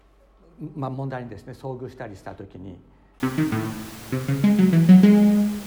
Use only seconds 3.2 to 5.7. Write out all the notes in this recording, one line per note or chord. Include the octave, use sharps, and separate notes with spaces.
C3
D#3
A2
C3
C#3
G#3
F#3
E3
F#3
G#3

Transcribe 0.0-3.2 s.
まあ、問題にですね遭遇したりした時に